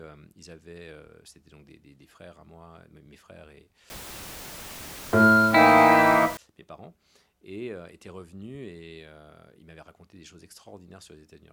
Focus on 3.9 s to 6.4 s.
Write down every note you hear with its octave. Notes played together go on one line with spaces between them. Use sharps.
A2 F6
E3 A#3 D#4 E4 G5 G#5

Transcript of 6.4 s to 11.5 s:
mes parents, et étaient revenus et ils m'avaient raconté des choses extraordinaires sur les États-Unis.